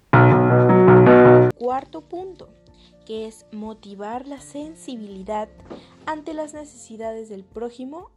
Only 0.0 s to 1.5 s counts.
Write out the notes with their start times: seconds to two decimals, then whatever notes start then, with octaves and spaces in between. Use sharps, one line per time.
0.13 B1
0.32 B1
0.50 B2
0.69 F#3
0.88 B1
1.06 B2
1.25 B1